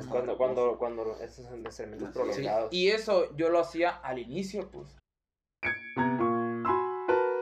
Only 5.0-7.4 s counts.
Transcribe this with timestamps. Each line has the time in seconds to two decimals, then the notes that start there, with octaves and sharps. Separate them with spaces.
5.63 G#6 C#7 D7
5.96 C3 B3 A#5 G#6
6.19 A#2 F4 C#6
6.65 F#4 G#5 B5 C6 E6
7.08 F#4 A#4 B4 A5